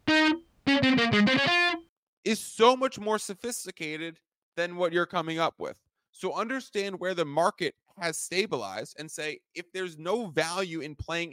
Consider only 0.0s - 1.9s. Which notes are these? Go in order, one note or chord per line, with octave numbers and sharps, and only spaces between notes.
D#4
C#4
C4
A#3
G#3
C4
C#4
F4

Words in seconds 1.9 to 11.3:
is so much more sophisticated than what you're coming up with. So understand where the market has stabilized and say if there's no value in playing